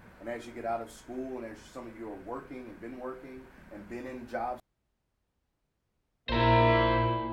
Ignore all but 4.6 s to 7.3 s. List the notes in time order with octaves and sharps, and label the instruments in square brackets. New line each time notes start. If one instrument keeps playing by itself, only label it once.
[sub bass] A#1 [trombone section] A#2 [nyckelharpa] A#3 E4 [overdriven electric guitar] C5 A#5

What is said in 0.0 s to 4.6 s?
and as you get out of school and as some of you are working and been working and been in job